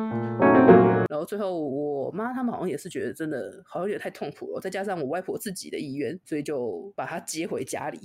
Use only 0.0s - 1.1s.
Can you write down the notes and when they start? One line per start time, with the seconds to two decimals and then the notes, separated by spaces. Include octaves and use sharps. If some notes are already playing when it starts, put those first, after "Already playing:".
Already playing: A3
0.11 A#2
0.39 F#3 A3 C#4 D#4 F#4
0.55 C4
0.68 A#2 F#3 A#3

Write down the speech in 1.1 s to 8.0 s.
然后最后我妈他们好像也是觉得真的好像有点太痛苦了，再加上我外婆自己的意愿，所以就把她接回家里。